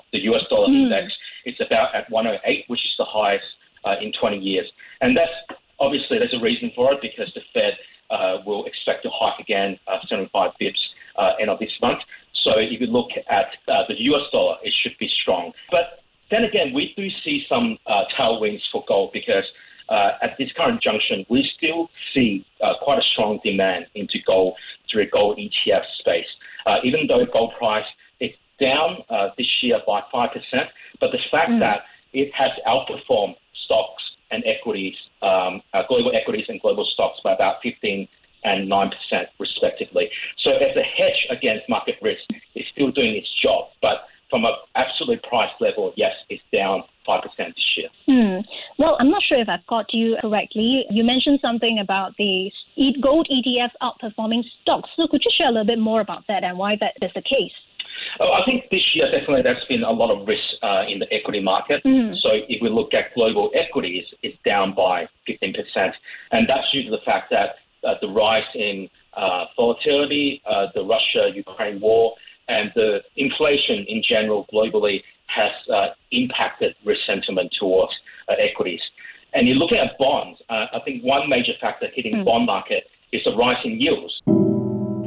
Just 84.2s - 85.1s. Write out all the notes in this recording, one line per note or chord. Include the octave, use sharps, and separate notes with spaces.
G#2 B2 G3 E4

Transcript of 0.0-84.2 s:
The US dollar mm. index is about at 108, which is the highest uh, in 20 years. And that's obviously there's a reason for it because the Fed uh, will expect to hike again uh, 75 bips uh, end of this month. So if you look at uh, the US dollar, it should be strong. But then again, we do see some uh, tailwinds for gold because uh, at this current junction, we still see uh, quite a strong demand into gold through a gold ETF space. Uh, even though gold price is down uh, this year by 5%, but the fact mm. that it has outperformed stocks and equities, um, uh, global equities and global stocks by about 15 and 9% respectively. So as a hedge against market risk, it's still doing its job. But from an absolute price level, yes, it's down 5% this year. Hmm. Well, I'm not sure if I've got you correctly. You mentioned something about the gold ETF outperforming stocks. So could you share a little bit more about that and why that is the case? Oh, I think this year definitely there's been a lot of risk uh, in the equity market. Mm. So if we look at global equities, it's down by 15%. And that's due to the fact that uh, the rise in uh, volatility, uh, the Russia-Ukraine war, and the inflation in general globally has uh, impacted risk sentiment towards uh, equities. And you're looking at bonds. Uh, I think one major factor hitting mm. the bond market is the rise in yields.